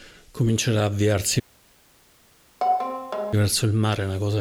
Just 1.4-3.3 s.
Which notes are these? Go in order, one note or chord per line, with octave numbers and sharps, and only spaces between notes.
F#5
C4
G#3